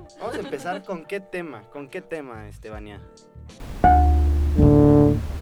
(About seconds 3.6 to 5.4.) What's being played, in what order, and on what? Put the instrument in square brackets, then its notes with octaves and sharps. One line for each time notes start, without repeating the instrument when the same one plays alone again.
[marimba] D2 [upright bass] F4
[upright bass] F#1 A2 [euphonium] D3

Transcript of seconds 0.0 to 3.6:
Vamos a empezar con qué tema, con qué tema, Estebania.